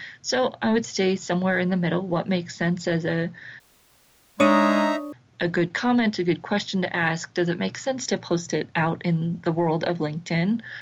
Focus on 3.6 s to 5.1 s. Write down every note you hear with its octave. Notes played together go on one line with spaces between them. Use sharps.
G#3 D4 D#4 C#5 E5 A#5 C#6 D#6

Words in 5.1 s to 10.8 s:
a good comment, a good question to ask? Does it make sense to post it out in the world of LinkedIn?